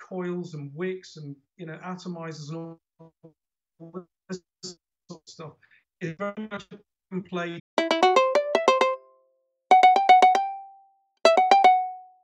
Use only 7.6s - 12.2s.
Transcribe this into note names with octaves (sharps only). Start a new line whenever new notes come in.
E4
E4
F#4
C5
D5
E5
C5
C5
F#5
F#5
G5
F#5
F#5
G5
E5
F#5
G5
F#5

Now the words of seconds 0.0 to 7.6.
coils and wicks and, you know, atomizers and all this sort of stuff. It's very much a play